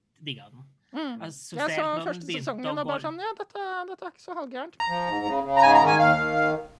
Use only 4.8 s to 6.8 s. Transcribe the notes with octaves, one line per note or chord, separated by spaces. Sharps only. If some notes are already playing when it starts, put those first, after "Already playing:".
Already playing: A#5
F3
G#2
C#3
C#3
A#5
G#2 G#5
A#5
D#3
G#5
D#2 F5
D#3
D#2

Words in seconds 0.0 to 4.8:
digga den. Mm. Altså, Jeg så første sesongen og bare sånn Ja, dette, dette er ikke så halvgærent,